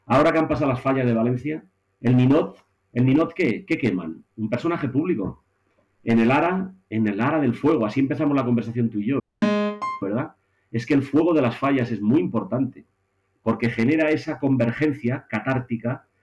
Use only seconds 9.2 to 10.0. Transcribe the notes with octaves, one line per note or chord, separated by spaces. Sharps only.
G#3
C6